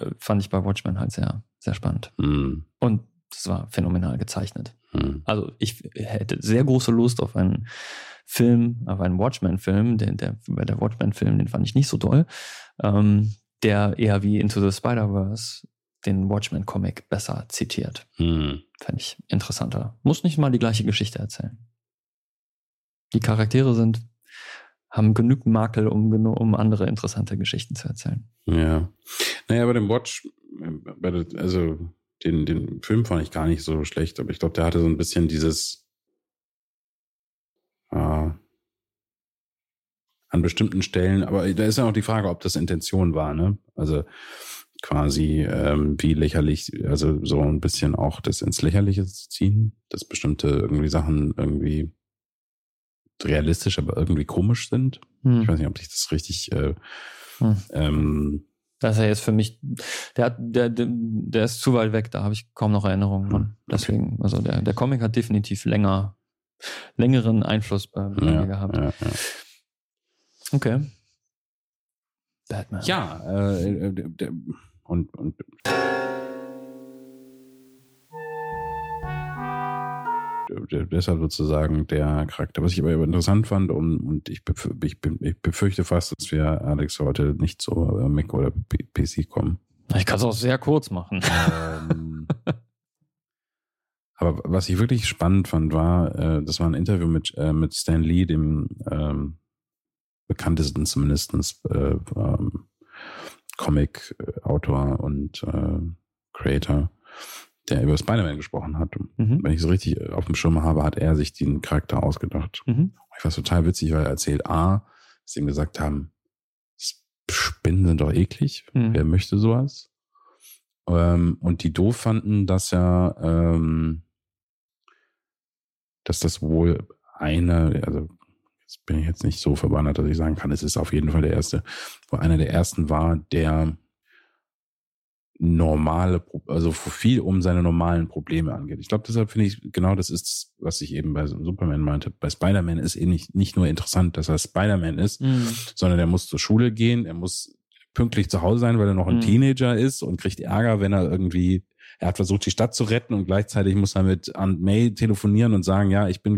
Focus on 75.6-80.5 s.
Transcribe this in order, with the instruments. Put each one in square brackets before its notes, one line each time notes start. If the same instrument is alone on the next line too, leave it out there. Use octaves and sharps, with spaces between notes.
[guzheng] C3 C#4 F#4 A#4
[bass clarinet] D#3 [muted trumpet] A5
[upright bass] C#2
[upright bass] D3 [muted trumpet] F#4 [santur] G#5
[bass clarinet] B3 [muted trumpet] G4
[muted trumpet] A4 [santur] A#4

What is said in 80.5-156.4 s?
der, deshalb sozusagen der Charakter. Was ich aber interessant fand und, und ich, befür, ich, ich befürchte fast, dass wir Alex heute nicht zu äh, Mac oder PC kommen. Ich kann es auch sehr kurz machen. ähm, aber was ich wirklich spannend fand, war, äh, das war ein Interview mit, äh, mit Stan Lee, dem ähm, bekanntesten zumindestens äh, ähm, Comic-Autor und äh, Creator, der über Spider-Man gesprochen hat. Mhm. Wenn ich so richtig auf dem Schirm habe, hat er sich den Charakter ausgedacht. Mhm. Ich fand total witzig, weil er erzählt, A, dass sie ihm gesagt haben, Spinnen sind doch eklig. Mhm. Wer möchte sowas? Ähm, und die doof fanden, dass er, ähm, dass das wohl eine, also jetzt bin ich jetzt nicht so verwandert, dass ich sagen kann, es ist auf jeden Fall der erste, wo einer der ersten war, der normale, also viel um seine normalen Probleme angeht. Ich glaube, deshalb finde ich, genau das ist, was ich eben bei Superman meinte. Bei Spider-Man ist eben nicht, nicht nur interessant, dass er Spider-Man ist, Mhm. sondern er muss zur Schule gehen, er muss pünktlich zu Hause sein, weil er noch ein Mhm. Teenager ist und kriegt Ärger, wenn er irgendwie, er hat versucht, die Stadt zu retten und gleichzeitig muss er mit Aunt May telefonieren und sagen, ja, ich bin